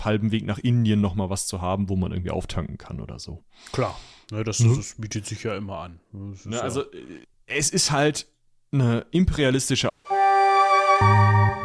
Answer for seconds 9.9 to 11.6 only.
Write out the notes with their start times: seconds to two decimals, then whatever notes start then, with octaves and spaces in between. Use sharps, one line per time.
10.10 G4 D5 G5 D6
11.01 G#2 A#5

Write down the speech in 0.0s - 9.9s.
halbem Weg nach Indien noch mal was zu haben, wo man irgendwie auftanken kann oder so. Klar, ne, das, mhm. das, bietet sich ja immer an. Ne, ja also äh, es ist halt eine imperialistische